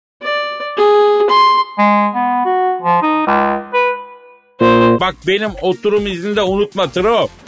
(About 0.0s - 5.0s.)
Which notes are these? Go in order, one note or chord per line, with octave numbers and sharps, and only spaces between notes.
D5
G#4
C6
G#3
B3
F#4
F3
D#4
C#2
B4
A#2 C5